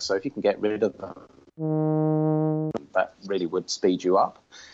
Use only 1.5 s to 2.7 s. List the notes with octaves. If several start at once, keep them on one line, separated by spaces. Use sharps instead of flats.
D#3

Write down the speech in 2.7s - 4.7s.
that really would speed you up.